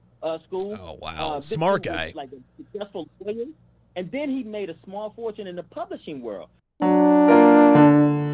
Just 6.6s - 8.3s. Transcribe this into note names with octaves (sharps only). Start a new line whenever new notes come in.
F#3 D4
A#3 F4 A#4
D3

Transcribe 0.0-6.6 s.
uh, School. Oh wow, Uh, smart guy. like a successful lawyer. and then he made a small fortune in the publishing world.